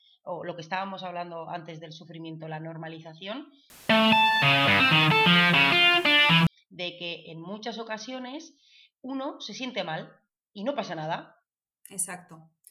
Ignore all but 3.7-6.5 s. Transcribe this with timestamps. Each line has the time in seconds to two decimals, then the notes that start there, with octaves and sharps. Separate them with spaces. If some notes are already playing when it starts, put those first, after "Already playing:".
3.90 A3
4.13 A5
4.42 C#3
4.68 G2
4.80 C4
4.91 D#3
5.12 A4
5.26 F3
5.54 C#3
5.72 F4
6.06 D4
6.29 E3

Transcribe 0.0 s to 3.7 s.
o lo que estábamos hablando antes del sufrimiento, la normalización